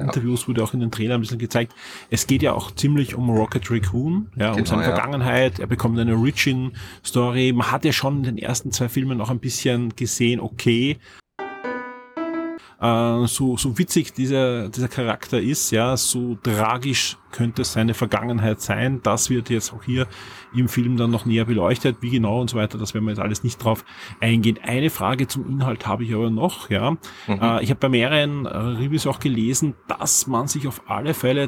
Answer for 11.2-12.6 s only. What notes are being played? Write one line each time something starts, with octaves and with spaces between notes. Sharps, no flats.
G4
B3
E4
E4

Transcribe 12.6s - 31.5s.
äh, so, so witzig dieser, dieser Charakter ist, ja, so tragisch könnte seine Vergangenheit sein. Das wird jetzt auch hier im Film dann noch näher beleuchtet, wie genau und so weiter. Das werden wir jetzt alles nicht drauf eingehen. Eine Frage zum Inhalt habe ich aber noch, ja. Mhm. Äh, ich habe bei mehreren äh, Reviews auch gelesen, dass man sich auf alle Fälle